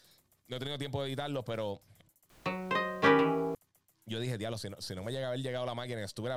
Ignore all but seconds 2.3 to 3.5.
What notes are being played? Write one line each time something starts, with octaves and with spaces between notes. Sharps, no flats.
F#3
C5 D#5
D#3 C#4 G4 A#4 B4
E3